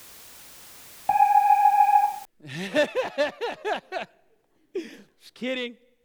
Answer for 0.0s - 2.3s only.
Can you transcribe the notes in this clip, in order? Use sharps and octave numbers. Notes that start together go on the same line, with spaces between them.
G5 G#5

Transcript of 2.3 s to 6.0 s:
Just kidding.